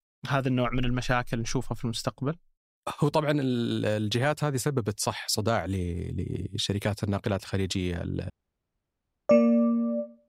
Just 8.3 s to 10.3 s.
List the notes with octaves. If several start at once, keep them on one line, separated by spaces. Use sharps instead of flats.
A#3 D5